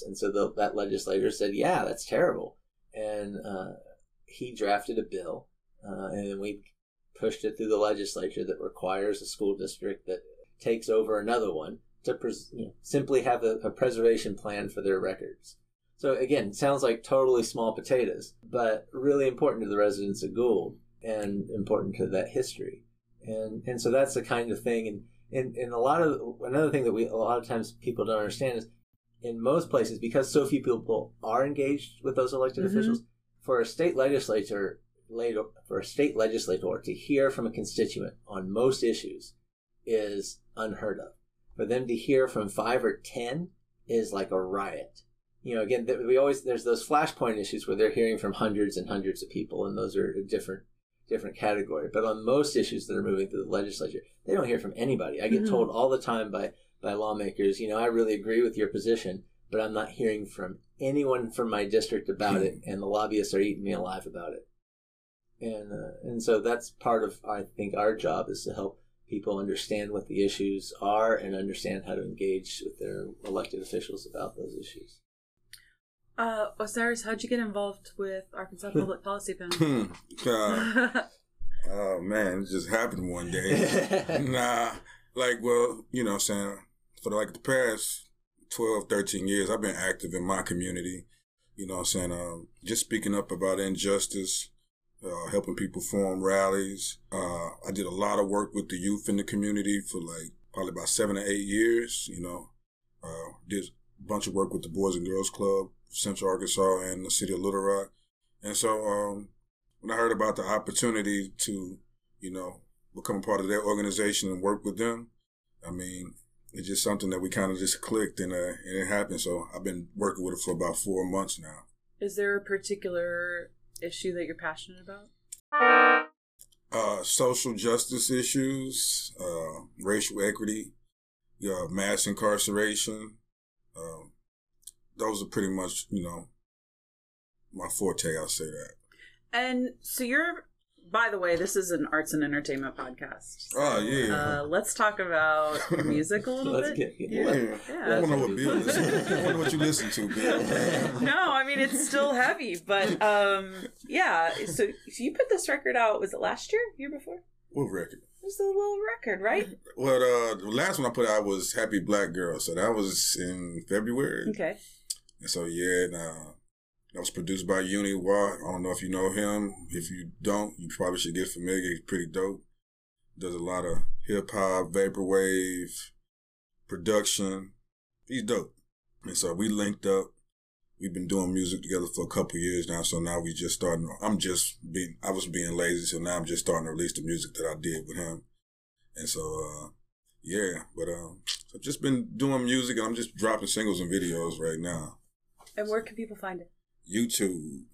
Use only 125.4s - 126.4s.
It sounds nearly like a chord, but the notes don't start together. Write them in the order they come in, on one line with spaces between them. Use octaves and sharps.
D4 A#4 B3 C4 D#4